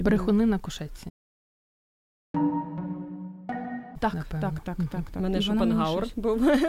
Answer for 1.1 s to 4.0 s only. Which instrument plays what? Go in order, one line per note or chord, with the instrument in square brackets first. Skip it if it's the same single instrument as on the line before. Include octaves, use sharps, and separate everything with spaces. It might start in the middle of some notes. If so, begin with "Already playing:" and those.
[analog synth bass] E3 [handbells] D4 A#5
[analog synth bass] F#3
[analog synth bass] B3 [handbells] F#5 A#6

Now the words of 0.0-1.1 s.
Брехуни на кушетці.